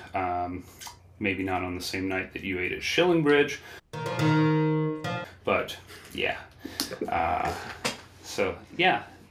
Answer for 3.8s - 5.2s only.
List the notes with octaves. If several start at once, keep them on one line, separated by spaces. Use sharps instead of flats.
D#3
F3
D#3
F3